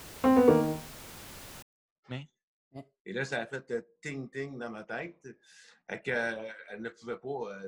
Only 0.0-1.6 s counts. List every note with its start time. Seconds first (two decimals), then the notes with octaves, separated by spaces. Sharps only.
0.24 C4
0.36 B3
0.48 D#3 A#3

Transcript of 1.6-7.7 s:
Mais? Et là, ça a fait ting-ting dans ma tête. Et qu'elle ne pouvait pas.